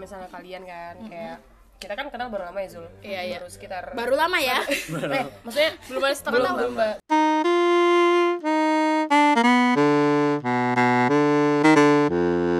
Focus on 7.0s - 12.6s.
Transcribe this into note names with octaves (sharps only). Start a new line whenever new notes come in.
D#4
F4
D#4
D4
A#3
B3
D3
B2
B2
D3
D#3
D3
F2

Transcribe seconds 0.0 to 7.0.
misalnya kalian kan kayak kita kan kenal baru lama ya Zul? Iya, iya. baru sekitar baru lama ya? Eh, maksudnya belum ada setengah belum tahun belum, ba-